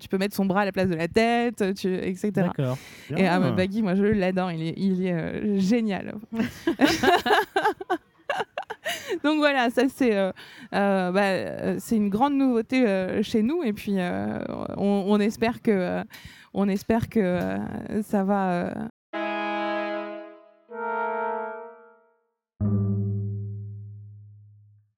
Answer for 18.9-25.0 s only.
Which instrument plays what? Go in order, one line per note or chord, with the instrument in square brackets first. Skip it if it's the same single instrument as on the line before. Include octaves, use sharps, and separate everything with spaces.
[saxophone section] G#3 E4
[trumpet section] A3 A#3 A#4
[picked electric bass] G#2 G3